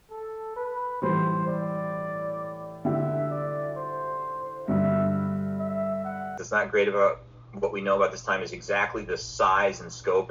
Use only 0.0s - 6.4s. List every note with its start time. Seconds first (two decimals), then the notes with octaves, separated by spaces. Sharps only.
0.11 A4
0.56 B4
1.02 A2 E3 G3 C5
1.48 D5
2.85 D3 A3 E4 G4 E5
3.31 D5
3.77 C5
4.68 G2 D3 G3 E5
5.59 E5
6.05 F#5